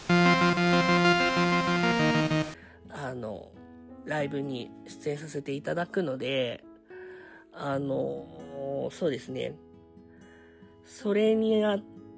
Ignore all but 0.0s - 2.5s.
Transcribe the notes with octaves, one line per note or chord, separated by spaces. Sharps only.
F3
C4
F3
F3
C4
F3
F4
C4
F3
C4
F3
A#3
D#3
D#3
D#3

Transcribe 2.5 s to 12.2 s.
あの、ライブに出演させていただくので、あの、そうですね。それに